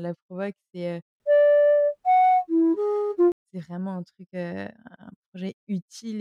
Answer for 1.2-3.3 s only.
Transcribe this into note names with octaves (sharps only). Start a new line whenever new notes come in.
D5
F#5
E4
G#4
F4